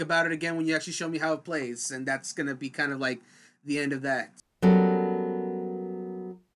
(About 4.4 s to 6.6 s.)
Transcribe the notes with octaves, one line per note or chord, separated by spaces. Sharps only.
F#3 G3 B3 C#4 A4 A#4